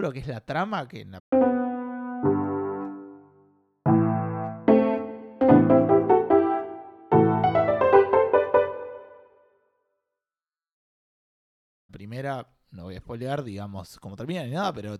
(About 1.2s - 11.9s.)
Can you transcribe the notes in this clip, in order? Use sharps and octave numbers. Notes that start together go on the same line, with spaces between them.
C4
B3
G2 D3
A2 E3
A3 C4
C4
A2 E3 B3 D4
C4 E4
E4 G4
F#4 A4
E4 G4
A2 E3 F#4 A4
F#5
E5
D5
C5
G4 B4
A4 C5
B4 D5
B4 D5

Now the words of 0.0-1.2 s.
lo que es la trama, que en la